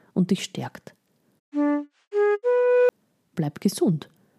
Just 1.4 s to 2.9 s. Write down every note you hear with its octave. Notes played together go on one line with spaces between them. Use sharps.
D4
G#4
B4